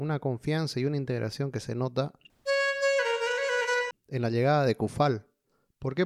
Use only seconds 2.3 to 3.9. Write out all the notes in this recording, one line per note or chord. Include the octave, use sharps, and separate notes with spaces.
C#5
C#5
B4
A#4
A#4
B4
C#5
B4
A#4
B4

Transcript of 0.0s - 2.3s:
Una confianza y una integración que se nota